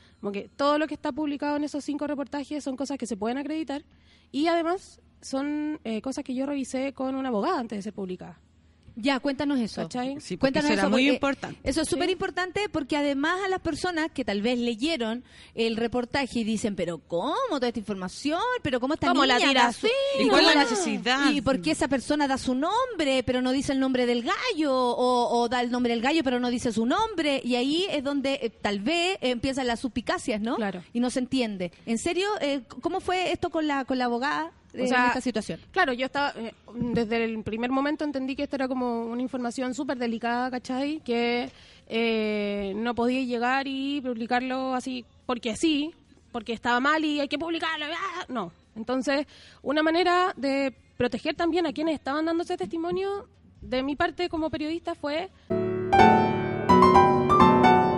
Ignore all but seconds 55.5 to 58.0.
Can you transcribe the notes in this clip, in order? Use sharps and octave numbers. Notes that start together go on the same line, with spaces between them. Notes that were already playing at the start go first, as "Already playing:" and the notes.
Already playing: A2 F#3 E5
G5
A2 F#3 F#5 A5
B2 F#3 B5
C6
G5 B5
D6
B2 F#3 A5 C6
F#5 A5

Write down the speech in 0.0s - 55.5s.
Como que todo lo que está publicado en esos cinco reportajes son cosas que se pueden acreditar y además son eh, cosas que yo revisé con una abogada antes de ser publicadas. Ya, cuéntanos eso. ¿Cachai? Sí, cuéntanos eso muy importante. Eso es súper importante porque además a las personas que tal vez leyeron el reportaje y dicen, pero ¿cómo toda esta información? ¿Pero cómo esta ¿Cómo la tira así? ¿Y cuál ¿Cómo la necesidad? ¿Y por qué esa persona da su nombre, pero no dice el nombre del gallo? O, o da el nombre del gallo, pero no dice su nombre. Y ahí es donde eh, tal vez eh, empiezan las suspicacias, ¿no? Claro. Y no se entiende. ¿En serio? Eh, ¿Cómo fue esto con la, con la abogada O sea, en esta situación? Claro, yo estaba, eh, desde el primer momento entendí que esto era como una información súper delicada, ¿cachai? Que eh, no podía llegar y publicarlo así, porque sí, porque estaba mal y hay que publicarlo. ¡ah! No. Entonces, una manera de proteger también a quienes estaban dando ese testimonio, de mi parte como periodista, fue